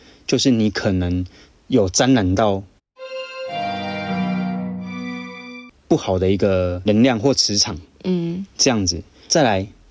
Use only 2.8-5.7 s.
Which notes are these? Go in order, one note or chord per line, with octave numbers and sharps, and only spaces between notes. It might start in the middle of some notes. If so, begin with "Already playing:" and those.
C5 F6
G2 B2 D#3 F5 G5
F#3
B3 D6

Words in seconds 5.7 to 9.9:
不好的一个能量或磁场，嗯这样子。再来